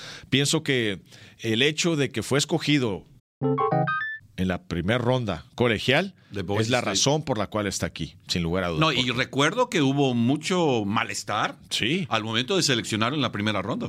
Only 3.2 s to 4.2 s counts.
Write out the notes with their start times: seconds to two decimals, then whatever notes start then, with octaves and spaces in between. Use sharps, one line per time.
3.41 C#3 C4 A4
3.58 G#4 A4 G5 C6 C#6
3.71 C#3 E3 D#5 F#5 G5
3.87 D#6 G6
4.01 A6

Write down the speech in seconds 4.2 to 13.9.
en la primera ronda colegial es la razón por la cual está aquí, sin lugar a dudas. No, y recuerdo que hubo mucho malestar Sí. al momento de seleccionar en la primera ronda.